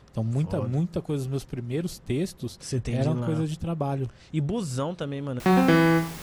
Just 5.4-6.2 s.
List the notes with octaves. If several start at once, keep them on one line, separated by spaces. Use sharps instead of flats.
F#3
C4
E3